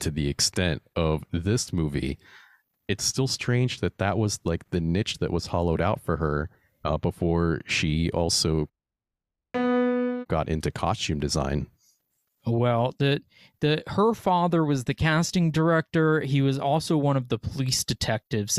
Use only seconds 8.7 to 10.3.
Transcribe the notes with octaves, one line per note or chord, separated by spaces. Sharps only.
B3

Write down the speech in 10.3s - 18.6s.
got into costume design. Well, the the her father was the casting director. He was also one of the police detectives